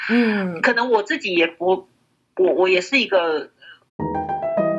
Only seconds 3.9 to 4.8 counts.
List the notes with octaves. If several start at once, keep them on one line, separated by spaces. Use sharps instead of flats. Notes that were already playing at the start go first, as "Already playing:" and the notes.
E2 D#3 G#3 B3 A#5
G5
G5
E5
E3 G3 D#5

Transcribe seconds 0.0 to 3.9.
嗯，可能我自己也不，我我也是一个。